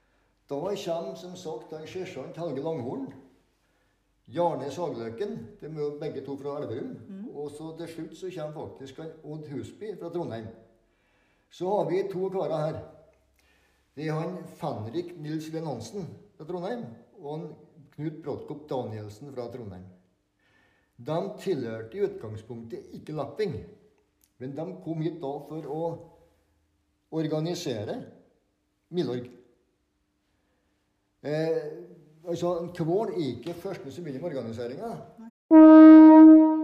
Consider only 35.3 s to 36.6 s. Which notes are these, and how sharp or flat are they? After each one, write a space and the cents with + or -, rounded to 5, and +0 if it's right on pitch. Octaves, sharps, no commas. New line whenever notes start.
D#4 +15